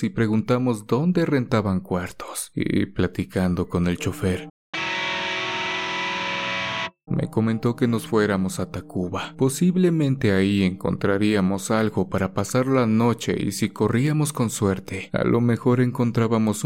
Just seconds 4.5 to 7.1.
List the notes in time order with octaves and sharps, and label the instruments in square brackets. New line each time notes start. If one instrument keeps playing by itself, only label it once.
[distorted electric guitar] F#3 E4